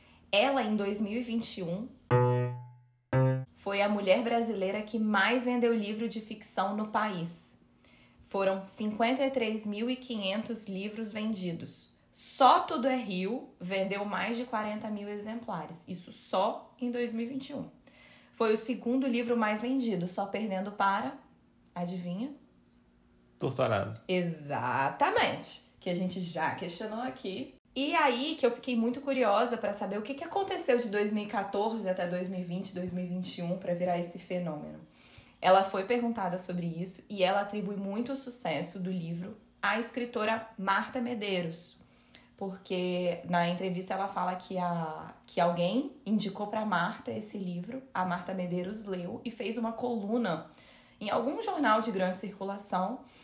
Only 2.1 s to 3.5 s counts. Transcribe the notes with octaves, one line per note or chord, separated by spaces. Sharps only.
B2
C3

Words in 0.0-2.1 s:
Ela em 2021